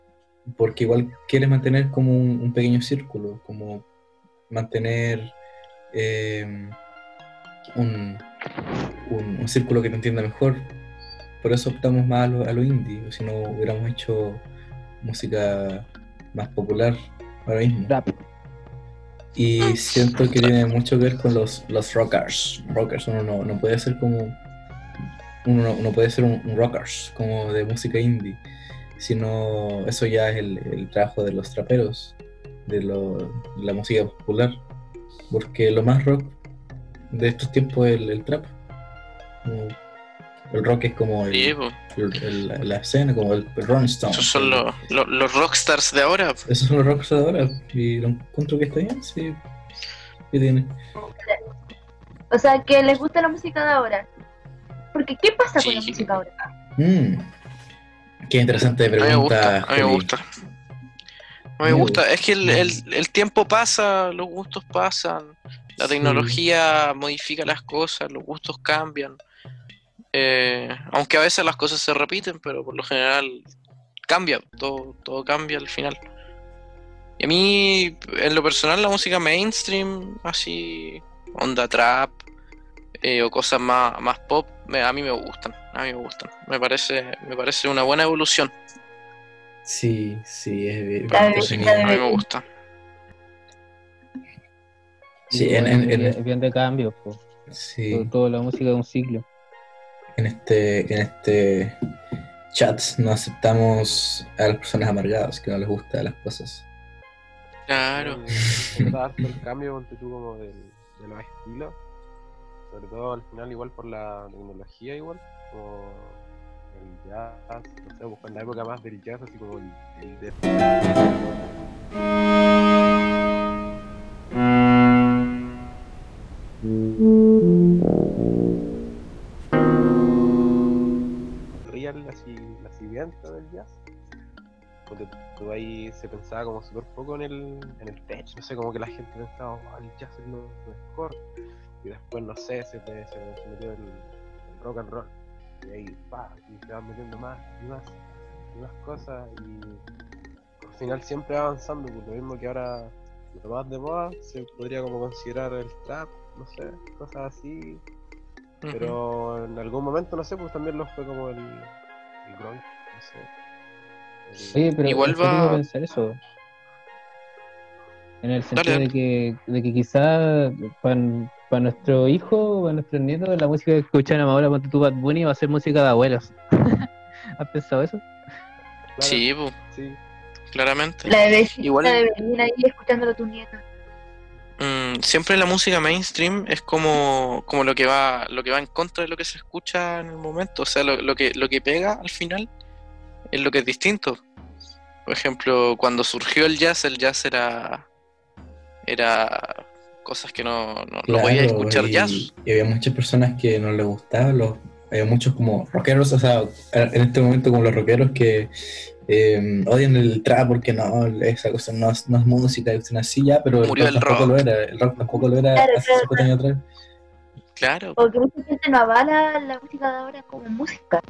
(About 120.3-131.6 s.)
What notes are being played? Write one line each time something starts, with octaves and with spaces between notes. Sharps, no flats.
F#3 B3 C#4 E4
F4 E5 G5
F#2 A2 C#3 E3 F#3
D3 E3 F3 G#3 C4 E4
G#3 D#4
B2
A2
A3
F3
D#1
A#1
B2 D#3 C4 F4